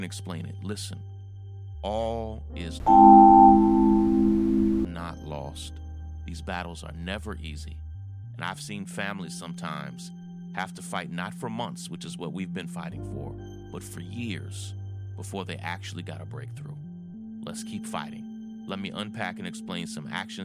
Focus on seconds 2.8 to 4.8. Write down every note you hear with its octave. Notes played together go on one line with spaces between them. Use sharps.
G#3 C4 E4 G5 A5